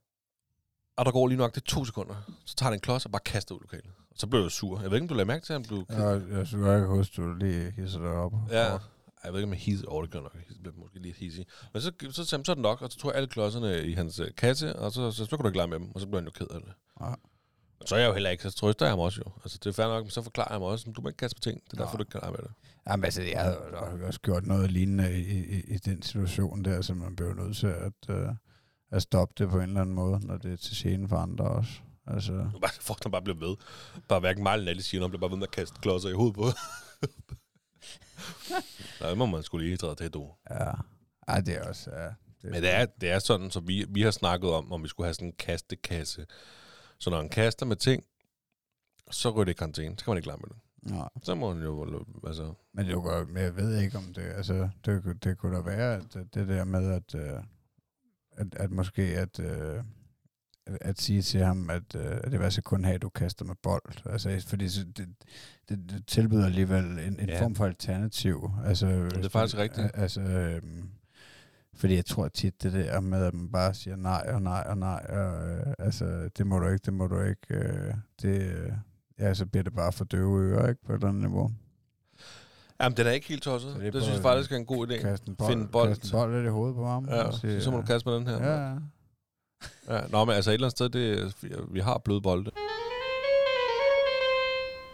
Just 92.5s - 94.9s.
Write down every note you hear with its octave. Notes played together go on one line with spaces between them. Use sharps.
G#4
A4
A#4
B4
C5
C#5
C5
B4
A#4
C#5
C#5
C5
C5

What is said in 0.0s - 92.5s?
og der går lige nok det to sekunder. Så tager han en klods og bare kaster ud lokalet. Og så blev jeg sur. Jeg ved ikke, om du lagde mærke til, at han blev... Ja, jeg synes ikke huske, du lige hisser dig op. Ja, jeg ved ikke, om jeg hisser... Åh, oh, det gør nok. Jeg bliver måske lige hissig. Men så, så, så, så det nok, og så tog jeg alle klodserne i hans uh, kasse, og så, så, så, så kunne du ikke lege med dem, og så blev han jo ked af det. Ja. Så er jeg jo heller ikke, så trøster jeg ham også jo. Altså, det er fair nok, men så forklarer jeg ham også, at du må ikke kaste på ting. Det er Nå. derfor, du ikke kan arbejde. Jamen, altså, jeg havde også gjort noget lignende i, i, i den situation der, så man blev nødt til at, øh, at stoppe det på en eller anden måde, når det er til gene for andre også. Altså, Du bare, folk, der bare bliver ved. Bare hverken mig eller Alice siger, noget, bliver bare ved med at kaste klodser i hovedet på. Der må man skulle lige træde til, du. ja. Ej, det er også... Ja, det Men det er, det er sådan, så vi, vi har snakket om, om vi skulle have sådan en kastekasse. Så når han kaster med ting, så ryger det i karantæne. Så kan man ikke med det. Nej. Så må han jo, altså... Men, det jo godt, men jeg ved ikke om det, altså, det, kunne- det kunne da være, at det der med, at, øh, at, at måske at, øh, at- at sige til ham, at, øh, at det var så kun have, at du kaster med bold. Altså, fordi så det, det, det tilbyder alligevel en, en ja. form for alternativ. Altså, det er faktisk rigtigt. Altså, øhm, fordi jeg tror tit det der med, at man bare siger nej og nej og nej, og, øh, altså, det må du ikke, det må du ikke, øh, det, øh, ja, så bliver det bare for døve ører, ikke, på et eller andet niveau. Jamen, den er ikke helt tosset. Så Det, det synes jeg faktisk er en god idé. Kaste en bold, Finde bold. Kaste en bold lidt i hovedet på ham. Ja, sige, så må du kaste med den her. Ja, ja. Ja, nå, men altså et eller andet sted, det, vi- vi har bløde bolde.